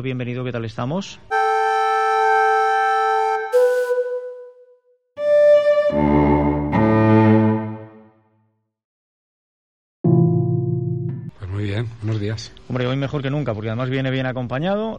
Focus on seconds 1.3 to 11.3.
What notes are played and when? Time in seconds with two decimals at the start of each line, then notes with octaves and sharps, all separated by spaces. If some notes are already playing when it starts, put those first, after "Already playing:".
1.31 A4 G5
3.53 B4
5.20 D5
5.94 D2
6.72 A2
10.04 A2 C3 E3 F4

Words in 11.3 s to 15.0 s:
Pues muy bien, buenos días. Hombre, hoy mejor que nunca, porque además viene bien acompañado.